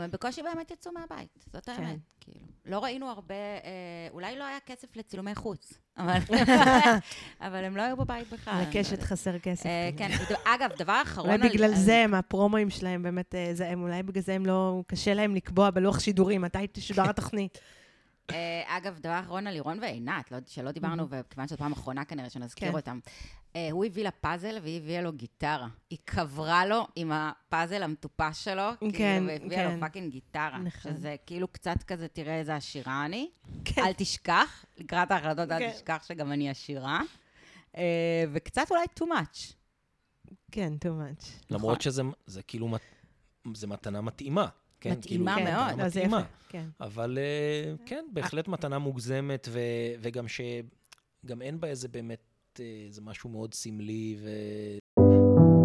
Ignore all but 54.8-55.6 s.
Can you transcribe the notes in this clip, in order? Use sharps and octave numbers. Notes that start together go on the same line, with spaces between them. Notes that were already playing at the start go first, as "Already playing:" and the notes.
G2 B3
E3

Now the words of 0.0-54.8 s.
הם בקושי באמת יצאו מהבית, זאת כן. האמת, כאילו. לא ראינו הרבה, אה, אולי לא היה כסף לצילומי חוץ, אבל אבל הם לא היו בבית בכלל. לקשת חסר כסף. אה, כן, אגב, דבר אחרון... אולי בגלל זה, הם, הפרומואים שלהם באמת, אה, זה, אולי בגלל זה הם לא, קשה להם לקבוע בלוח שידורים, מתי תשודר התוכנית. אה, אגב, דבר אחרון על לירון ועינת, לא- שלא דיברנו, וכיוון שזו פעם אחרונה כנראה שנזכיר כן. אותם. אה, הוא הביא לה פאזל והיא הביאה לו גיטרה. היא קברה לו עם הפאזל המטופש שלו, כן, כאילו, והביאה כן. לו fucking גיטרה. נכון. שזה כאילו קצת כזה, תראה איזה עשירה אני. כן. אל תשכח, לקראת ההחלטות אל כן. תשכח שגם אני עשירה. אה, וקצת אולי too much. כן, too much. למרות שזה זה כאילו, מת- זה מתנה מתאימה. כן, מתאימה כאילו, מאוד. זה מתאימה. כן. אבל אה, כן, בהחלט מתנה מוגזמת, ו- וגם שגם אין בה איזה באמת, אה, איזה משהו מאוד סמלי. ו-